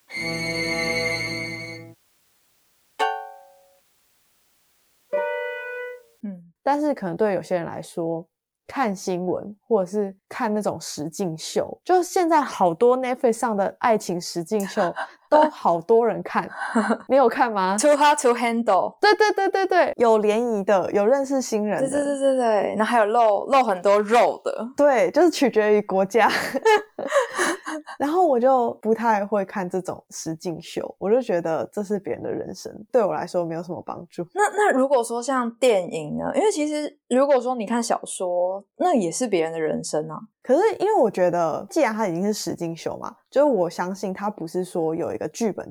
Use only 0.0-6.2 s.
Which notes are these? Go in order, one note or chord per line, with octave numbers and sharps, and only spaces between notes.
A#1 E3 C7 C#7
A4 C#5 F#5 G5
A#4 B4 D5